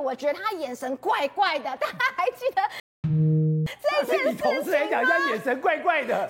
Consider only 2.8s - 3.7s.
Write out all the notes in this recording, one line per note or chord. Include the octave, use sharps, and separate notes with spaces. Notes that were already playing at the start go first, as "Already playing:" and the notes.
D#3